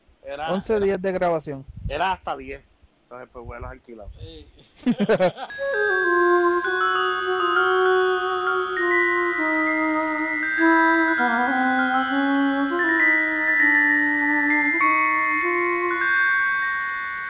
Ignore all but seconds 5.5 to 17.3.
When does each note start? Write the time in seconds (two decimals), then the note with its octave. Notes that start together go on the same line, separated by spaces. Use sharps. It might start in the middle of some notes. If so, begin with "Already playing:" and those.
Already playing: G#6
5.59 C#5
5.74 G#4 G6
5.90 F#4
6.04 F4
6.64 G4 F#6
6.68 F#4
6.81 E6
6.95 D#6
7.26 F#4
7.40 F4 D#6
7.56 F#4 F6
7.86 F#6
8.47 F6
8.76 F4 A#6
8.91 B6
9.37 D#4
9.67 C7
10.28 B6
10.43 G6
10.58 E4 G#6
10.72 G6
11.08 F#6
11.18 B3 F6
11.28 A#3
11.33 F6
11.38 B3
11.48 C4 C#4 F#6
11.64 F#6
11.79 F6
11.94 E6
12.09 C#4 F#6
12.70 F4
12.79 E4 A6
12.89 A#6
13.00 D#4 B6
13.48 A6
13.60 D4 A#6
13.75 A6
13.90 A#6
14.50 C7
14.65 C7
14.72 E4
14.80 D#4 C#6 C#7
15.41 F4 C7
15.91 F#6
16.01 G6
16.62 A#6